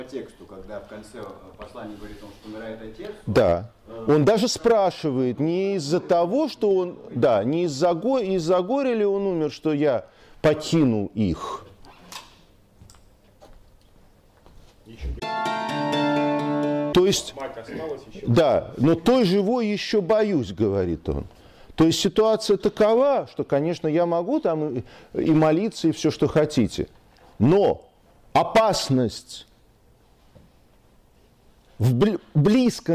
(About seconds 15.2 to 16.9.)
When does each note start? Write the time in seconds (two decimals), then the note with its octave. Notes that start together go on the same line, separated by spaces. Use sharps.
15.22 A3 F5 A5
15.45 A3 G5 A#5
15.69 D3 G5 A#5
15.92 D3 F5 A5
16.16 A3
16.39 D3
16.63 A3